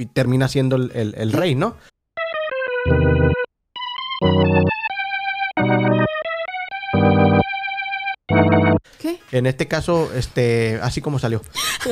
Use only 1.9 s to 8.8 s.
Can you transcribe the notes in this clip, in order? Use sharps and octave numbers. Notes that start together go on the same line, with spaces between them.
E5
D#5
C5
B4
E2 C3 D#3
B5
C6
F#2 D#3 F#3 B5
A5
A5
G5
B2 G3 D#4 F#5
D#5
E5
F#5
G5
G2 D#3 G3 B3
G2 E3 A3 D#4 F#5
F#5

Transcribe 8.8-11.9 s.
¿Qué? En este caso, este, así como salió.